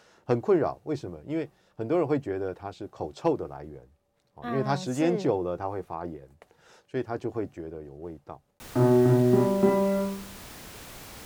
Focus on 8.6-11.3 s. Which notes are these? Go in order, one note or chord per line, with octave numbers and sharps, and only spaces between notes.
B2
B2
G3
G3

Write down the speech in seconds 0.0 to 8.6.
很困扰，为什么？因为很多人会觉得它是口臭的来源，因为它时间久了它会发炎，所以他就会觉得有味道，